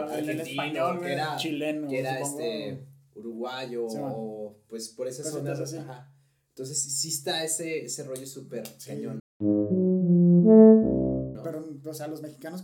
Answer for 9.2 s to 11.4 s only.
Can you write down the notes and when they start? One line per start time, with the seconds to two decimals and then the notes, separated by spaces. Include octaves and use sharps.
9.42 G#2
9.70 F#3
10.02 F3
10.44 A3
10.83 C2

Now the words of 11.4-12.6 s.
¿no? pero, o sea, los mexicanos